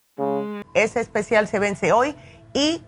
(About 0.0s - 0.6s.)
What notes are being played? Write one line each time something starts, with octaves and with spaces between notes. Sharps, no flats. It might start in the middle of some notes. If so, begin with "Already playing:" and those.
C#3 G#3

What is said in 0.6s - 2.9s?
Ese especial se vence hoy y